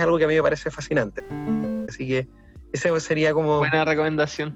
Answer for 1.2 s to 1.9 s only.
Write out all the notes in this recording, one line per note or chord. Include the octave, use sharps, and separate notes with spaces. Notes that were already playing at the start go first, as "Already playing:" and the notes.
Already playing: G4
D3
A3
C5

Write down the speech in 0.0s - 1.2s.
algo que a mí me parece fascinante,